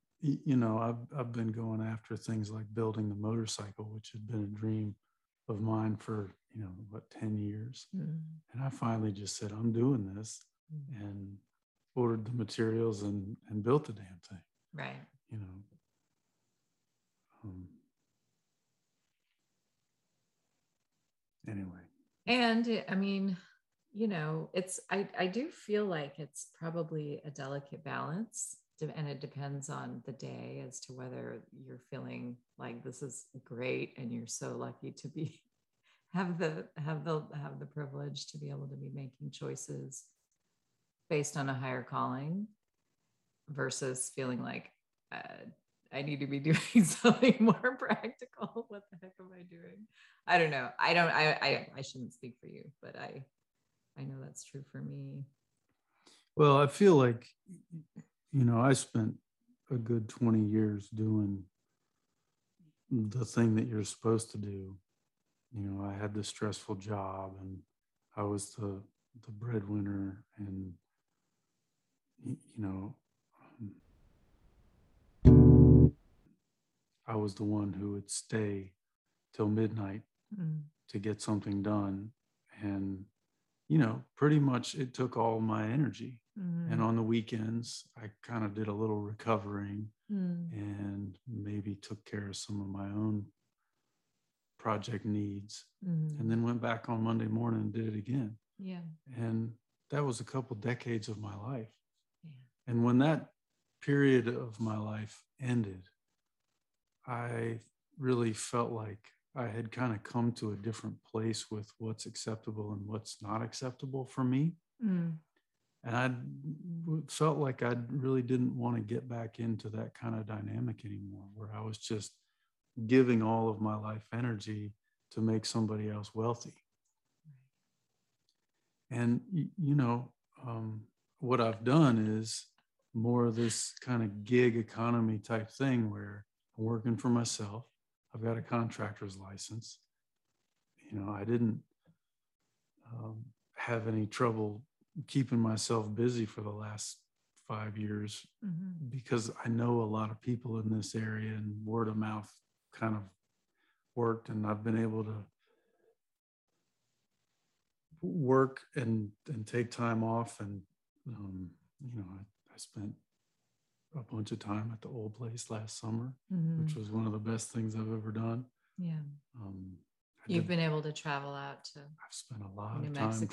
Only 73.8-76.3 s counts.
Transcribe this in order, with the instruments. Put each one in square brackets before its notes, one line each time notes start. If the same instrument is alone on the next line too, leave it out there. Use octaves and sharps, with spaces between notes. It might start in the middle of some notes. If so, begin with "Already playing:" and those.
[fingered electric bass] D#2 B2 D3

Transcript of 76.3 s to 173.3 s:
I was the one who would stay till midnight mm. to get something done. And, you know, pretty much it took all my energy. Mm. And on the weekends, I kind of did a little recovering mm. and maybe took care of some of my own project needs and then went back on Monday morning and did it again. Yeah. And that was a couple decades of my life. Yeah. And when that period of my life ended, I really felt like I had kind of come to a different place with what's acceptable and what's not acceptable for me. Mm and I felt like I really didn't want to get back into that kind of dynamic anymore, where I was just giving all of my life energy to make somebody else wealthy. And you know, um, what I've done is more of this kind of gig economy type thing where I'm working for myself. I've got a contractor's license. You know, I didn't um, have any trouble keeping myself busy for the last five years mm-hmm. because I know a lot of people in this area and word of mouth kind of worked and I've been able to work and and take time off and um, you know I, I, spent a bunch of time at the old place last summer mm-hmm. which was one of the best things I've ever done yeah um, You've been able to travel out to. I've spent a lot New of time Mexico.